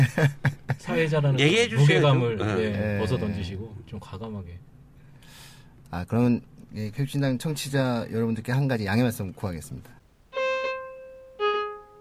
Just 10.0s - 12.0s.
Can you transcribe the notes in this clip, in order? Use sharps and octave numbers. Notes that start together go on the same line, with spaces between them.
C5
G#4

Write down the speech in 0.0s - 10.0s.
사회자라는 얘기해 주셔야죠. 무게감을 네. 네, 네. 벗어 던지시고 좀 과감하게. 아, 그러면, 예, 교육신당 청취자 여러분들께 한 가지 양해 말씀 구하겠습니다.